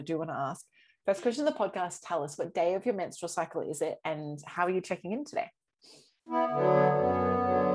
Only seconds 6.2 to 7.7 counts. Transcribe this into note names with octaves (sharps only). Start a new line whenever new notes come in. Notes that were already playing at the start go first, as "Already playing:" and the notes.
B3 E4
D3 F#3 B3
B3
F#2 B3
D3 F#3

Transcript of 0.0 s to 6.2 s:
do want to ask. First question of the podcast tell us what day of your menstrual cycle is it and how are you checking in today?